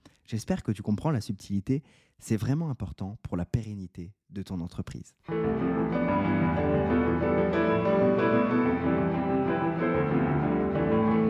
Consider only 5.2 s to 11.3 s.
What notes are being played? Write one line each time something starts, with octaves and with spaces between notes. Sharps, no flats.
E3 A3
C2
C3 F3 A3
E3
B3 D4
G2
E3 B3
E2
D3 G3 D4
E2
B2 B3 F4 A4
E3
G3 B3 D4 A4
F3
A3 E4 B4 D5
A2
G3 D4
B2
A3 E4 B4 D5
B2
B3 E4 A4
F2
C3 E3 G3
E3
G3 C4
C3
F3 C4 E4 B4
E3
B3 E4 A4 C5
D2
C3 F3 B3 F4
D2
D3 G3
F2
E3 A3 D4
A2
E3 A3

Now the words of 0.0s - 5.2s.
J'espère que tu comprends la subtilité, c'est vraiment important pour la pérennité de ton entreprise.